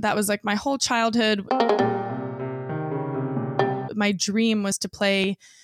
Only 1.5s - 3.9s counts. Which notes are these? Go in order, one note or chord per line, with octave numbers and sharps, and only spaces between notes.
C4
A#3
G#3
A#2 G3
C3
C3
D#3
C#3
C3
A#2
C3 G3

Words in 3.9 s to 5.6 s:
My dream was to play